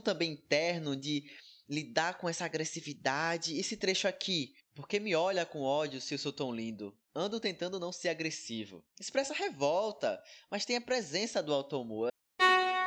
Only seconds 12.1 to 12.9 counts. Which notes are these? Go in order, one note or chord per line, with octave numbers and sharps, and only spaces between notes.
F#4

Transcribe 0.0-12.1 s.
também interno de lidar com essa agressividade. Esse trecho aqui, porque me olha com ódio se eu sou tão lindo. Ando tentando não ser agressivo. Expressa revolta, mas tem a presença do automor.